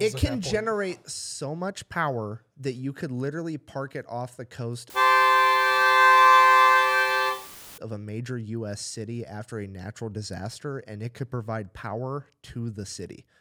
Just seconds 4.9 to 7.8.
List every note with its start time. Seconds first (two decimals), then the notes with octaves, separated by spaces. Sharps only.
4.95 G4 C5 G5 A5 C6 D6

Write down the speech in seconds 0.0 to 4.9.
It can generate so much power that you could literally park it off the coast